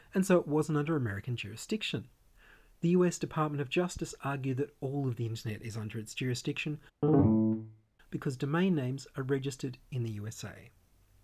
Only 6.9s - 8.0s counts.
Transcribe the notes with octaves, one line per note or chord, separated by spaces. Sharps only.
D3
D#3
C#3
G2
A2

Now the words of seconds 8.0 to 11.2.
because domain names are registered in the USA.